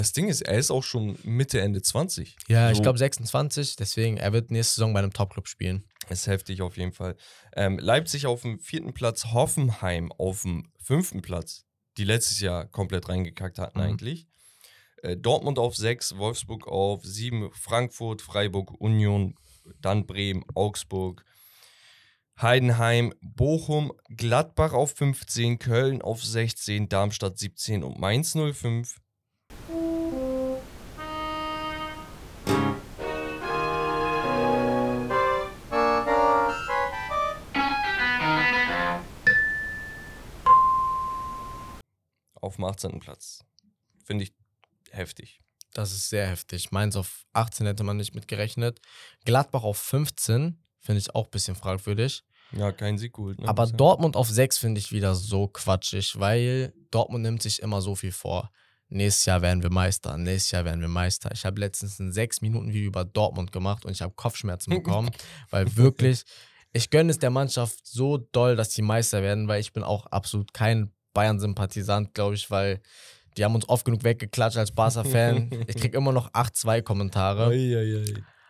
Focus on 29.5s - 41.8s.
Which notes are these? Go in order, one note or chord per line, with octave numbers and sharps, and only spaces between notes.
E4
C4
D#4
G#2 C#3 G3 C#4
D#2 D#4 F#4
D#3 F4 G4 G#5
B2 C#4
G3 C5 D5
A#3 D4 D5 G#5 C#6 E6
C#4 D4 A#4 D5 F5 A#5
E6 F6 G6
B4 C#5 G#5 B5 C6
G5 A5 B5
D5 D#5 D6
C#4
G#5
G4
B3
D#3
B3
B3
F2
A6
C6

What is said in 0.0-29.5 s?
Das Ding ist, er ist auch schon Mitte, Ende 20. ja, ich so- glaube 26. Deswegen, er wird nächste Saison bei einem Topclub spielen. Ist heftig auf jeden Fall. Ähm, Leipzig auf dem vierten Platz, Hoffenheim auf dem fünften Platz, die letztes Jahr komplett reingekackt hatten Mhm. eigentlich. Äh, Dortmund auf sechs, Wolfsburg auf sieben, Frankfurt, Freiburg, Union, dann Bremen, Augsburg, Heidenheim, Bochum, Gladbach auf 15, Köln auf 16, Darmstadt 17 und Mainz 05